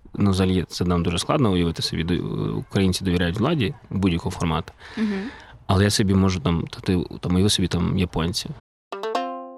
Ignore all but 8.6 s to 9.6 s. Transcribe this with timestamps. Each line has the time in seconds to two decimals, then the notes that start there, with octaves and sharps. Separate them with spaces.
8.92 G3
9.03 A3
9.15 C4 F4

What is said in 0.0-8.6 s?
Ну, взагалі, це нам дуже складно уявити собі. Українці довіряють владі будь-якого формату. Угу. Але я собі можу там, та ти там уяви собі там японців.